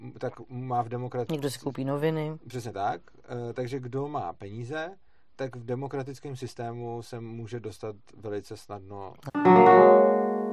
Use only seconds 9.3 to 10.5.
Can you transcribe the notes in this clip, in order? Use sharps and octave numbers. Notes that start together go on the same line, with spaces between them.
D4
F#3
A#3
F#4
G#3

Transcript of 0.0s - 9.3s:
tak má v demokracii... Někdo si koupí noviny. Přesně tak, e, takže kdo má peníze, tak v demokratickém systému se může dostat velice snadno